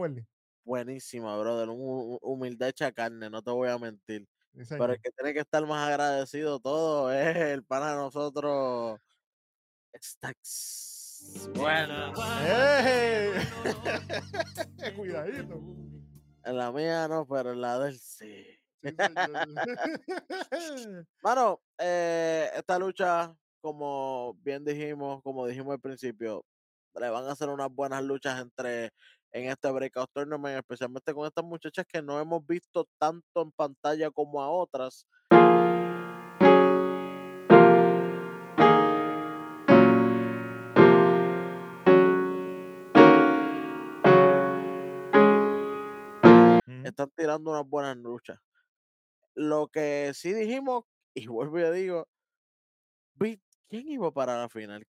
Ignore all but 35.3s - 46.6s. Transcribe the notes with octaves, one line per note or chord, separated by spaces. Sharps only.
F3 A#3 F4 G#4
F#3 C#4 G#4
C3 F3 A#3 F4 A#4
D#3 A#3 D#4 G#4
A#2 F#3 C#4
C3 F3 A#3
F#3 C#4 F#4
D#3 A#3 C#4 F#4 A#4
C#3 F#3 C#4 F#4
G#3 C#4 G#4
A#2 F3 A#3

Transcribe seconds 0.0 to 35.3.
Welly? Buenísima, brother. Humildad hecha carne, no te voy a mentir. Pero el que tiene que estar más agradecido todo es el pana de nosotros, Stacks. Bueno. Cuidadito. En la mía no, pero en la del sí. Mano, eh, esta lucha, como bien dijimos, como dijimos al principio, le van a hacer unas buenas luchas entre en este Breakout Tournament, especialmente con estas muchachas que no hemos visto tanto en pantalla como a otras,